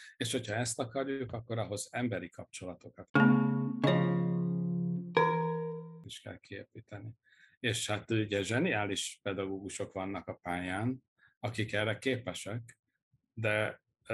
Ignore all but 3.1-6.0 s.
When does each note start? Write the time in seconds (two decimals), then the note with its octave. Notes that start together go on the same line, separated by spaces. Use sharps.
3.15 C#3 A3 B3
3.84 C#3 F3 C#5 D#5
5.17 E3 A#4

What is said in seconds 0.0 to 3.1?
és hogyha ezt akarjuk, akkor ahhoz emberi kapcsolatokat